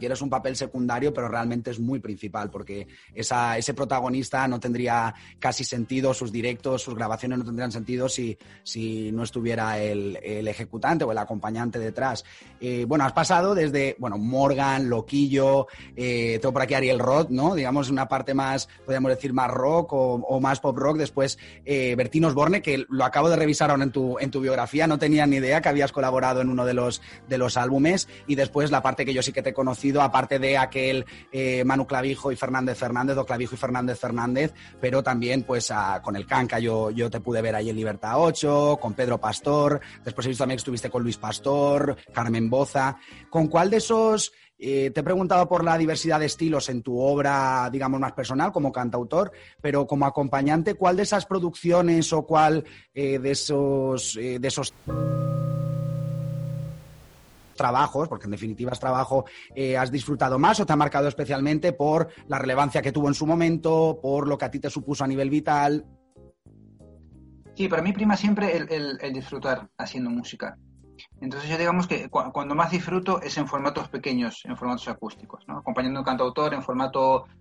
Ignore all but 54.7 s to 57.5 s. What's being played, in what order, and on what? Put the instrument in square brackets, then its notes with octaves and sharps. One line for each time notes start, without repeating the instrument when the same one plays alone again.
[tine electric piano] C#2 B2 D#3 C5 C#5 D#6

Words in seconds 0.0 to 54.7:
que eres un papel secundario, pero realmente es muy principal, porque esa, ese protagonista no tendría casi sentido, sus directos, sus grabaciones no tendrían sentido si, si no estuviera el, el ejecutante o el acompañante detrás. Eh, bueno, has pasado desde, bueno, Morgan, Loquillo, eh, tengo por aquí Ariel Roth, ¿no? Digamos una parte más, podríamos decir, más rock o, o más pop rock. Después, eh, Bertín Osborne, que lo acabo de revisar ahora en tu, en tu biografía, no tenía ni idea que habías colaborado en uno de los, de los álbumes. Y después la parte que yo sí que te he conocido, aparte de aquel eh, Manu Clavijo y Fernández Fernández, o Clavijo y Fernández Fernández, pero también pues a- con el Canca yo, yo te pude ver ahí en Libertad 8, con Pedro Pastor, después he visto también que estuviste con Luis Pastor, Carmen Boza. ¿Con cuál de esos, eh, te he preguntado por la diversidad de estilos en tu obra, digamos, más personal como cantautor, pero como acompañante, ¿cuál de esas producciones o cuál eh, de, esos, eh, de esos